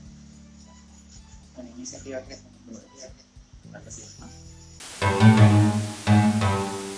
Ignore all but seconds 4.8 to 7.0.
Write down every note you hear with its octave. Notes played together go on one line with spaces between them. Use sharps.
G2
A2
G#2
G#2
G2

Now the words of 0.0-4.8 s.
Una iniciativa que Acá sí. Ah,